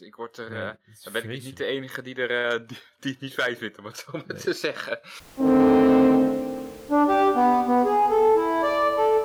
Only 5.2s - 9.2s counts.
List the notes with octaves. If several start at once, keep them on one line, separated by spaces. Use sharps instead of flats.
A2 D3 D#3 C4
D4
G4
B3
B3
G#4
A4
E4
D5
A4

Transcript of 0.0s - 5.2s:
Ik word er, Nee, eh, is dan ben ik dus niet de enige die, er, eh, die, die het niet fijn vindt, om het zo maar Nee. te zeggen.